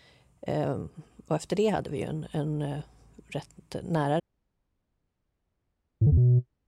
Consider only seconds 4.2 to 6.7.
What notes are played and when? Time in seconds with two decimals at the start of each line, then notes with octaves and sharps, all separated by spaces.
6.01 A2
6.06 D3
6.12 E2
6.17 B2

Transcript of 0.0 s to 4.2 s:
Ehm, och efter det hade vi ju en, en eh, rätt nära